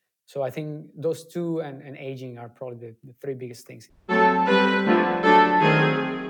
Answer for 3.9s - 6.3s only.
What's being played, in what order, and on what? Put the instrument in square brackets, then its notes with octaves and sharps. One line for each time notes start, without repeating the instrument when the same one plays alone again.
[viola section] F#3 A3 C4 A4
G3 C4 B4
D3 F3 A3
F#3 A3 D4 A4
D#3 F#3 A3 C4 G#4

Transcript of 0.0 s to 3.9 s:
so I think those two and, and aging are probably the, the three biggest things